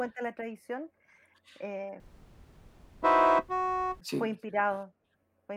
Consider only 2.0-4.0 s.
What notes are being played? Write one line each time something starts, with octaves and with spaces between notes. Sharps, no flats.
D#4 E4 F#4 B4 C5 E5
F#4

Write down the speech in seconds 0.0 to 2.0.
cuenta la tradición, eh,